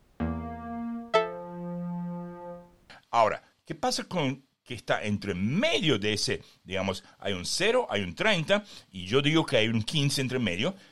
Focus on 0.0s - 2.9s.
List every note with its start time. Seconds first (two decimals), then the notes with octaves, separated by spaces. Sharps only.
0.20 E2 A#3
1.14 F3 A4 E5